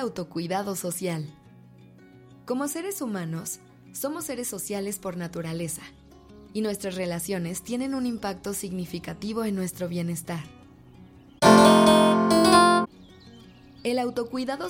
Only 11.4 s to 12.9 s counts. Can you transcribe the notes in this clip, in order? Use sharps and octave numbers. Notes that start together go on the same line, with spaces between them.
C3 F3 A3 D4
D4
D#4
D#4
E4
F#4
F4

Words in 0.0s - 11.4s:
autocuidado social. Como seres humanos, somos seres sociales por naturaleza, y nuestras relaciones tienen un impacto significativo en nuestro bienestar.